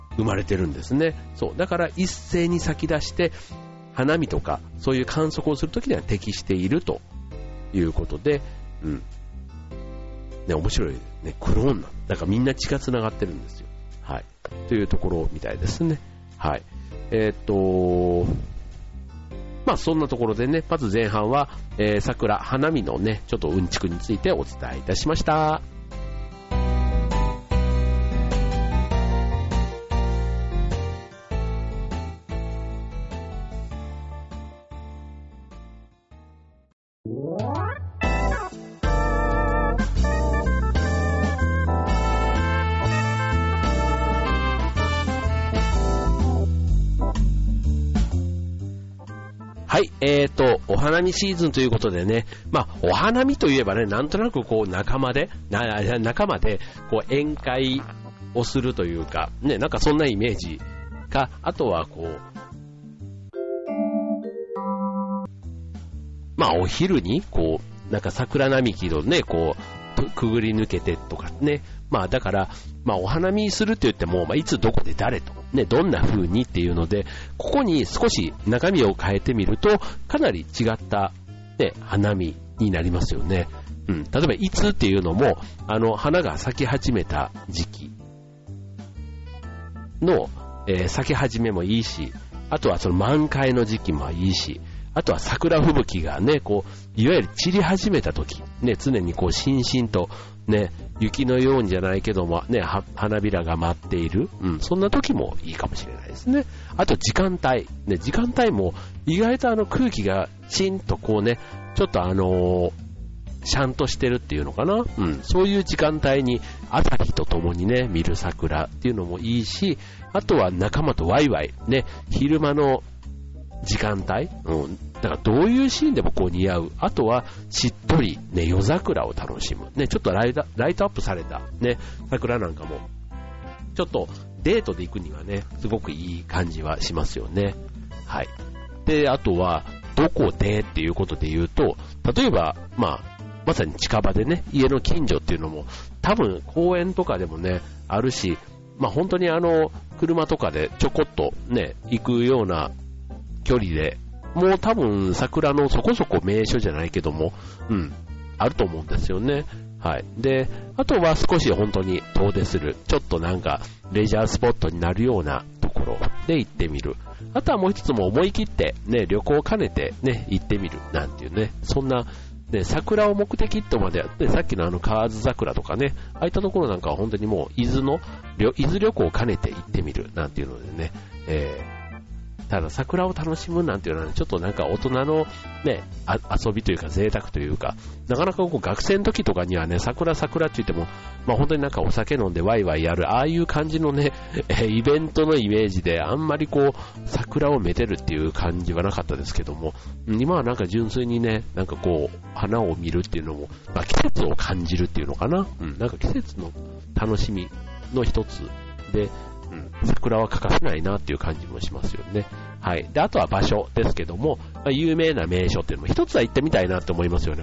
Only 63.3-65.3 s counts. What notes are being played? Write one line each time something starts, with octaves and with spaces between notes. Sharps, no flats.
F4 G4 C5 E5
G#3 A3 D4 D5 E5
G4 A#4
G3 C5 B5 D6 E6